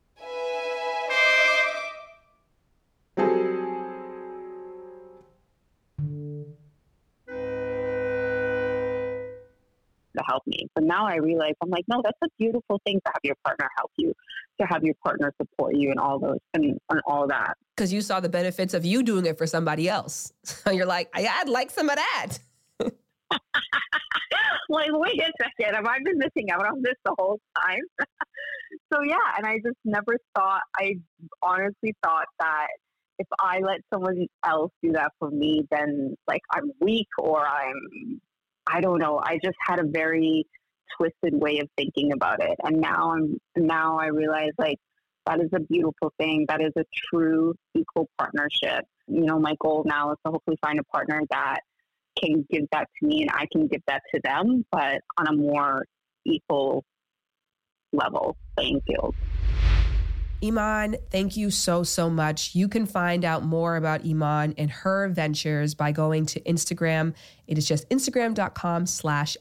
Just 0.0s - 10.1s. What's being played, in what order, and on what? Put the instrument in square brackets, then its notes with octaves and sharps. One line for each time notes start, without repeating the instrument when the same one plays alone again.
[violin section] B4 E5 G#5
[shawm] C5 [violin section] D#5 E5 D6
[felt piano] F#3 G3 C4 G#4 A4
[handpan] D3
[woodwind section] C#2 G#2 C4 D#4 B4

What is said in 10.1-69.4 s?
to help me. But now I realize I'm like, no, that's a beautiful thing to have your partner help you, to have your partner support you, and all those and, and all that. Because you saw the benefits of you doing it for somebody else. So you're like, I'd like some of that. like, wait a second, have I been missing out on this the whole time? so yeah, and I just never thought. I honestly thought that if I let someone else do that for me, then like I'm weak or I'm, I don't know. I just had a very twisted way of thinking about it, and now I'm now I realize like that is a beautiful thing. That is a true equal partnership. You know, my goal now is to hopefully find a partner that can give that to me and I can give that to them, but on a more equal level playing field. Iman, thank you so, so much. You can find out more about Iman and her ventures by going to Instagram. It is just instagram.com slash